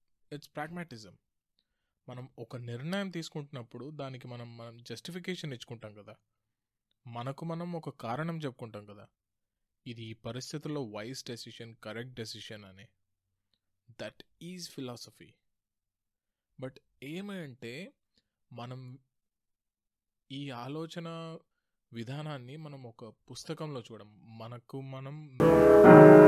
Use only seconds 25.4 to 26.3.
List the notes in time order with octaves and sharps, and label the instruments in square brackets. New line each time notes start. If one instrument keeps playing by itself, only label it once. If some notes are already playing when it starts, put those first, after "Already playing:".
Already playing: [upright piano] D2 C3 E3 A3 D4
[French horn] G#3
[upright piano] F2 C3 D#3 F#3